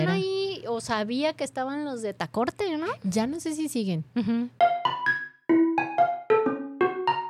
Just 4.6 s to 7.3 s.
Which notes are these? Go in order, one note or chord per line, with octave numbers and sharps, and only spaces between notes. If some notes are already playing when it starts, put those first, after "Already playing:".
F5
B5
G#6
E4
G#5
F5
A4
C#4
F#4
A#5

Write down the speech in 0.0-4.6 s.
Están ahí, o sabía que estaban los de Tacorte, ¿no? Ya no sé si siguen, Ujú.